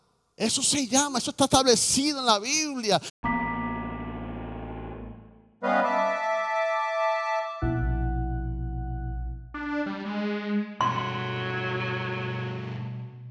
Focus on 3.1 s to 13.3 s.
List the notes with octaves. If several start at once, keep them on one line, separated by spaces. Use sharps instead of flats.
A1 A#3 B3 A#5 D6 B6
G3 B3 C#4 B4 D#5 F5
E5 A5 D6
A#1 B2 E4 F#5 F#6
D4
G3
G#3
G2 B2 F#3 A3 C6